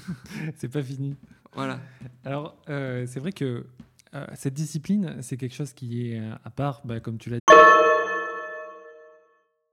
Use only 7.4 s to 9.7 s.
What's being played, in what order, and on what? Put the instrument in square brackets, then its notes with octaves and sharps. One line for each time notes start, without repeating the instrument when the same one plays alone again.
[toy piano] A#4 D#5 C#6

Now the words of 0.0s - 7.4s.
c'est pas fini. Voilà. Alors, euh, c'est vrai que euh, cette discipline, c'est quelque chose qui est euh, à part, bah, comme tu l'as